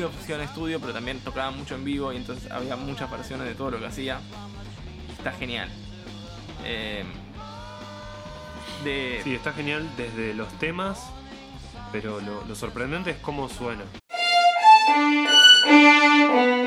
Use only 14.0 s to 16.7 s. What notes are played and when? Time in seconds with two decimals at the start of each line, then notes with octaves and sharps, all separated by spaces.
14.14 F5
14.59 A5
14.91 D4
15.29 F#6
15.67 D4
16.33 B3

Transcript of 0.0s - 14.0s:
obsesión en estudio, pero también tocaba mucho en vivo y entonces había muchas versiones de todo lo que hacía. Está genial. Eh, de, sí, está genial desde los temas, pero lo, lo sorprendente es cómo suena.